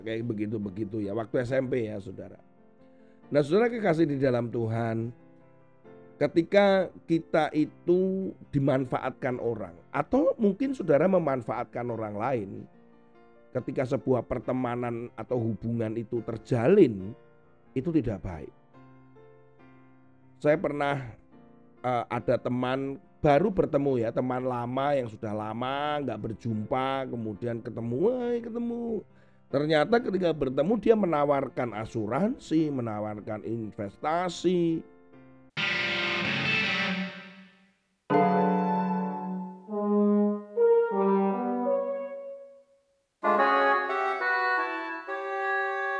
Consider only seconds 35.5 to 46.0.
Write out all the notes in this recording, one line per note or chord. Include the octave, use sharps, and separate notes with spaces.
F3 G3
A2 C#3
G3 A4
F#3 G3
D3 F#3 G#4 B4 F5 A5
G#3
A#4
G3
B3
C#5
G#3 A3 D4 F4
C#4 F#4 G#4 C#5
G4 E5 F#5
F#4 B4
E4 A5
G4 C#5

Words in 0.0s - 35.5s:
kayak begitu-begitu ya waktu SMP ya saudara. Nah saudara kekasih di dalam Tuhan, ketika kita itu dimanfaatkan orang atau mungkin saudara memanfaatkan orang lain, ketika sebuah pertemanan atau hubungan itu terjalin itu tidak baik. Saya pernah uh, ada teman baru bertemu ya teman lama yang sudah lama nggak berjumpa kemudian ketemu, wah ketemu. Ternyata ketika bertemu dia menawarkan asuransi, menawarkan investasi.